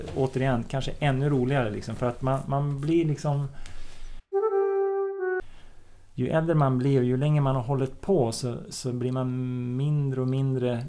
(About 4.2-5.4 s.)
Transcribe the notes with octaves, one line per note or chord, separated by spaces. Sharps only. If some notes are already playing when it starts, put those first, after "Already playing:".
G4
A4
G4
F#4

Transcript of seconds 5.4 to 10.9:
Ju äldre man blir och ju längre man har hållit på så, så blir man mindre och mindre